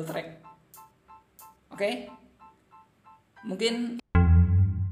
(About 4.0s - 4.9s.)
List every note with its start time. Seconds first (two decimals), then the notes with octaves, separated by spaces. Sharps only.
4.15 F2
4.26 E2
4.37 F2
4.47 F#2
4.58 G2